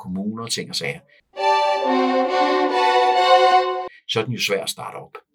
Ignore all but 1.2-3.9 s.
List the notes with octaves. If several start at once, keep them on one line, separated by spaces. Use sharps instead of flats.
G4 D5 A5
C4 F#4 C5
D4 F#4 C5
F#4 B4 F#5 A5
F#4 C5 F#5